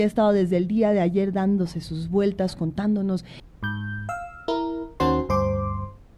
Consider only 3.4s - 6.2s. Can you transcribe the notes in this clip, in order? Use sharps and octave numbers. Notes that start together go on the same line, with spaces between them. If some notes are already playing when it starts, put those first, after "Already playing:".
G#2 G6
F5 E6
E4 A#4
D#2 D#3 C#4 F#4 C5 C6
D2 G2 C5 C6 D6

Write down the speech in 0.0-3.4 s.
ha estado desde el día de ayer dándose sus vueltas, contándonos